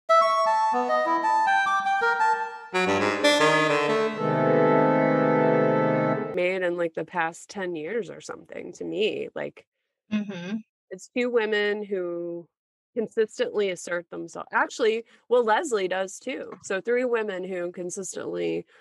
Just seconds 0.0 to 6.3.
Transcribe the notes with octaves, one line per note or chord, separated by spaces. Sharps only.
E5
C#6
A5
B3
D#5
E4
A5
G5
D6
G5
A#4
A5
F#3
G2
G#2
D4
D#3
D3
A3
C3 D#3 G#3 A3 B3 A4